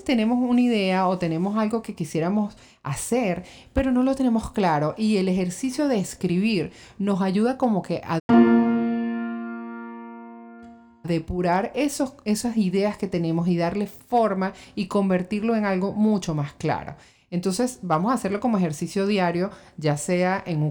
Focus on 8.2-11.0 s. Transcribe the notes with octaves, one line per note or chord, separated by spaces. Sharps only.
A#3 F4